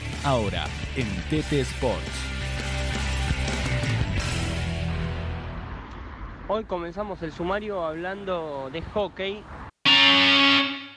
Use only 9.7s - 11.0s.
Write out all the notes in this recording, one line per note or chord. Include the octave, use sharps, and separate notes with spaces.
C#4 A#5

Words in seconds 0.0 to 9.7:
Ahora en TT Sports. Hoy comenzamos el sumario hablando de hockey,